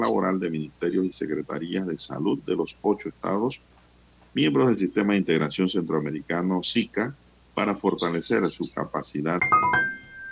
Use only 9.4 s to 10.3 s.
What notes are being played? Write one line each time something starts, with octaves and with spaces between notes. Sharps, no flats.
C7
D#6
B5
G6